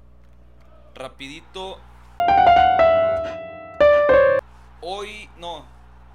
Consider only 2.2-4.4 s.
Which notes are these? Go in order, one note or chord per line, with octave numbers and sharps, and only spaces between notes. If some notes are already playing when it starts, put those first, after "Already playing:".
Already playing: F5
G5
F#5
F5
F#5
E5
D5
C5
C#5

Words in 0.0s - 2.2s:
Rapidito,